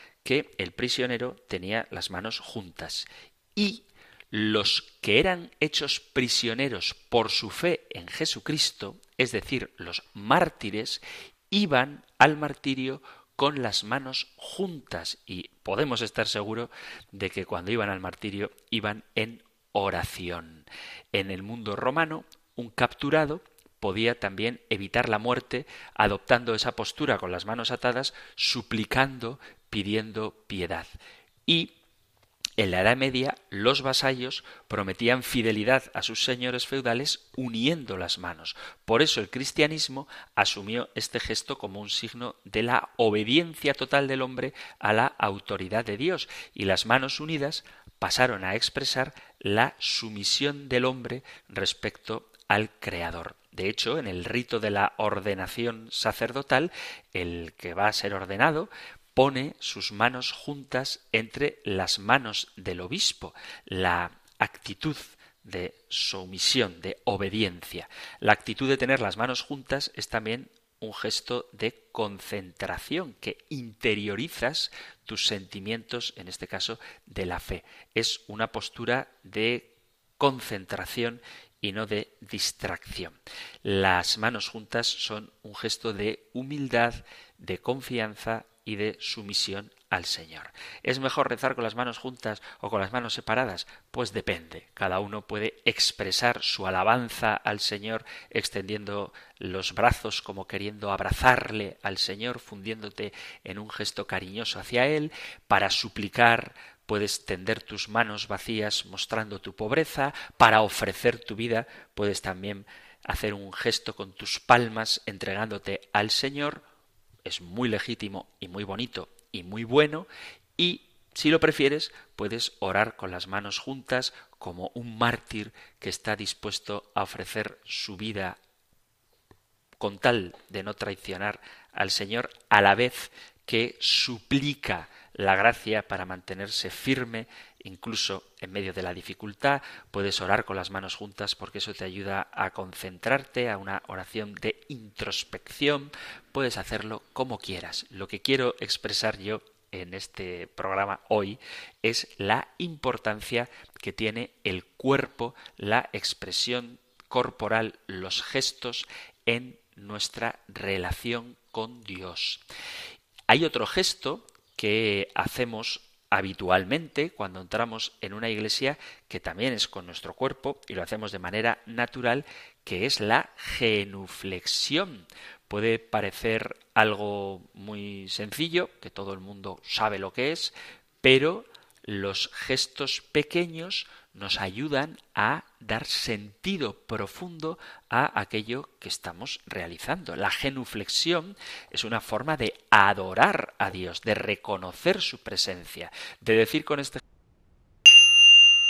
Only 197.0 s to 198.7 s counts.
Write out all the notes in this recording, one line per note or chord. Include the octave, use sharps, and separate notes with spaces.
F7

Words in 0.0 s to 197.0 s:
que el prisionero tenía las manos juntas y los que eran hechos prisioneros por su fe en Jesucristo, es decir, los mártires, iban al martirio con las manos juntas y podemos estar seguros de que cuando iban al martirio iban en oración. En el mundo romano, un capturado podía también evitar la muerte adoptando esa postura con las manos atadas, suplicando, pidiendo piedad. Y en la Edad Media, los vasallos prometían fidelidad a sus señores feudales uniendo las manos. Por eso el cristianismo asumió este gesto como un signo de la obediencia total del hombre a la autoridad de Dios, y las manos unidas pasaron a expresar la sumisión del hombre respecto al Creador. De hecho, en el rito de la ordenación sacerdotal, el que va a ser ordenado pone sus manos juntas entre las manos del obispo, la actitud de sumisión, de obediencia. La actitud de tener las manos juntas es también un gesto de concentración, que interiorizas tus sentimientos, en este caso, de la fe. Es una postura de concentración y no de distracción. Las manos juntas son un gesto de humildad, de confianza y de sumisión al Señor. ¿Es mejor rezar con las manos juntas o con las manos separadas? Pues depende. Cada uno puede expresar su alabanza al Señor extendiendo los brazos como queriendo abrazarle al Señor, fundiéndote en un gesto cariñoso hacia Él. Para suplicar puedes tender tus manos vacías mostrando tu pobreza. Para ofrecer tu vida puedes también hacer un gesto con tus palmas entregándote al Señor es muy legítimo y muy bonito y muy bueno y si lo prefieres, puedes orar con las manos juntas como un mártir que está dispuesto a ofrecer su vida con tal de no traicionar al Señor, a la vez que suplica la gracia para mantenerse firme incluso en medio de la dificultad. Puedes orar con las manos juntas porque eso te ayuda a concentrarte, a una oración de introspección. Puedes hacerlo como quieras. Lo que quiero expresar yo en este programa hoy es la importancia que tiene el cuerpo, la expresión corporal, los gestos en nuestra relación con Dios. Hay otro gesto que hacemos habitualmente cuando entramos en una iglesia que también es con nuestro cuerpo y lo hacemos de manera natural, que es la genuflexión. Puede parecer algo muy sencillo, que todo el mundo sabe lo que es, pero los gestos pequeños nos ayudan a dar sentido profundo a aquello que estamos realizando. La genuflexión es una forma de adorar a Dios, de reconocer su presencia, de decir con este